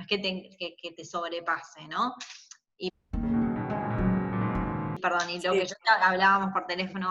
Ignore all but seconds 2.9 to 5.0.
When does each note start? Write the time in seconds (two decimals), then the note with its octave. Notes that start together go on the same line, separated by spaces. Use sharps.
3.13 D#3 A#3
3.23 C#3
3.34 B2 D#3
3.41 F#3
3.56 B2 D#3
3.70 G#2 G#3
3.82 A#2
3.90 B2
3.98 A#2 C#3 F#3
4.33 A#2
4.41 G#2 B2
4.55 D#3